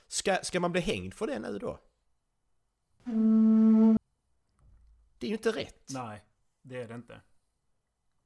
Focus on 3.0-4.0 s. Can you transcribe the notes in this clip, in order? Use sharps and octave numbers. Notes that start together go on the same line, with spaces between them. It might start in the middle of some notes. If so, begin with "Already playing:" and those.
B3
A3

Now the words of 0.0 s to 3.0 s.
Ska, ska man bli hängd för det nu då?